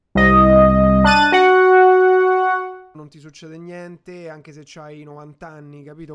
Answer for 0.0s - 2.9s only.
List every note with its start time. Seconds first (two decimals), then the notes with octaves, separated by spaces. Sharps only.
0.15 C2 D#5
1.04 D4 F#6 A6 D#7
1.32 F#4 F#5